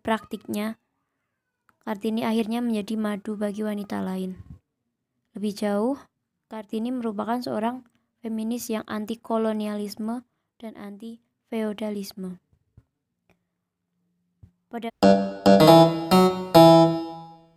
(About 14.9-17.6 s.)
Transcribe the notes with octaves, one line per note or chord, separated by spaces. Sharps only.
G2
G2
D#3
E3
F#3
E3